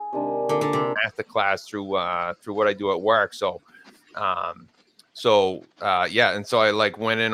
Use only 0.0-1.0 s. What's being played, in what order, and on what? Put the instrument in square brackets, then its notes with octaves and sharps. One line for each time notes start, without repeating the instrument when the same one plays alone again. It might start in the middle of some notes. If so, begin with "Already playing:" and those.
Already playing: [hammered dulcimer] G#4
C3 D#3 G#3 D4
[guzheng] D3 [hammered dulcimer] F3 A#3 D4
[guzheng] D3
C3